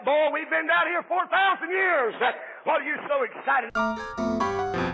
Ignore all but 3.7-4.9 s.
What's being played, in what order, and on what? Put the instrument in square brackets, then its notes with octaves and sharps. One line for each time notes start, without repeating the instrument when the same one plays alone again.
[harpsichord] A3 [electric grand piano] A#5 D6 F6
[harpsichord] A4 C5 G#5
F2 A3 B3
[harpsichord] G2 C#5 F5 [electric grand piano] G4 B5 C#6
[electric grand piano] F#5
F2 B2 F3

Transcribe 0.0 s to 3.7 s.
boy, we've been down here 4,000 years. What are you so excited